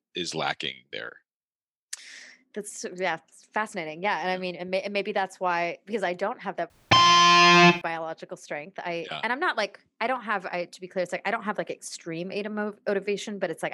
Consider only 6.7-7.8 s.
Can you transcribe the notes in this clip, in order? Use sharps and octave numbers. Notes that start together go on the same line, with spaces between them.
F3 C6